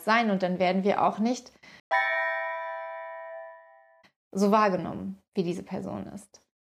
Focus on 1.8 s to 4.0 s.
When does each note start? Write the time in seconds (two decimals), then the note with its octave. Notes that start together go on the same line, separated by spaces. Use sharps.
1.91 E5 G5 B5 A6 A#6 C#7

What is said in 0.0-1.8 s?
sein und dann werden wir auch nicht